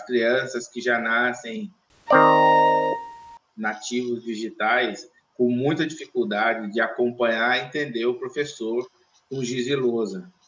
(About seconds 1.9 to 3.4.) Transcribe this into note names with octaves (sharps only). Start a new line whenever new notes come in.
D#3 C4 D5 A#5